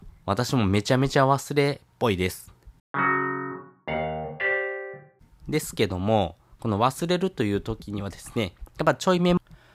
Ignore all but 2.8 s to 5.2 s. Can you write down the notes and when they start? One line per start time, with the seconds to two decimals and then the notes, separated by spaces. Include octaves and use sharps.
2.94 C#3 F#3 F#4
3.88 D#2 F5 F#5
4.40 G4 C5 D5 F5